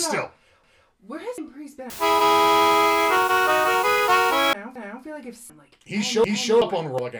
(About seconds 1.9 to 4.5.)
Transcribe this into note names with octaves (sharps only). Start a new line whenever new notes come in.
E4 G#4
E4 G#4
F#4 A#4
F#4 A#4
D#4 F#4
F#4 A#4
G#4 B4
F#4 A#4
C#4 E4